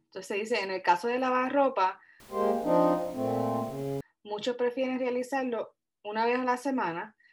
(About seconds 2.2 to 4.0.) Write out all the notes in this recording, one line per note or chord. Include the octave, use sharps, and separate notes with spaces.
G#3 A#3 G4 C5
F3 C4 D4 D#4
A#2 A3 C4
C#3